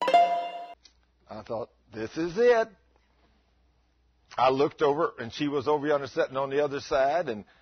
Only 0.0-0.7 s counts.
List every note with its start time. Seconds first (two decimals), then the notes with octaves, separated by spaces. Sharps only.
0.02 B5
0.08 C5
0.14 F5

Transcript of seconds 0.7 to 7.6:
I thought, this is it. I looked over, and she was over yonder sitting on the other side, and